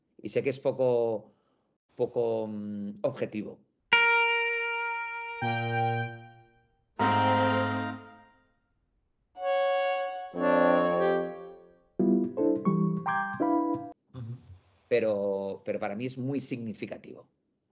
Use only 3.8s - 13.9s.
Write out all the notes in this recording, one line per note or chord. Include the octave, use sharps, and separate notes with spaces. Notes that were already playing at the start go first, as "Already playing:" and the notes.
A#4 D7
A#2 G5
G#2 A3 C4 D#4 F5 A#5
C#5 F#5
F2 C4 D4 C#5
G4
G3 B3 E4 F4
D4 E4 A4 C5
E3 G3 C#6
G5 A#5 C6 D6 G6 G#6
D4 E4 B4 F5 B5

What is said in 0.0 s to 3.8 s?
Y sé que es poco, poco um, objetivo,